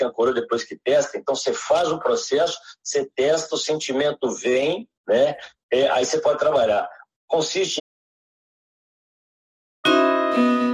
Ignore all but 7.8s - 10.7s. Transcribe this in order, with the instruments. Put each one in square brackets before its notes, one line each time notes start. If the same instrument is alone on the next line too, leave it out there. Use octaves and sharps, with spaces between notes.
[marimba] C#4 F#4 [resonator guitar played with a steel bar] D#4 E4 C5 [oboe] D#5
[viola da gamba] B3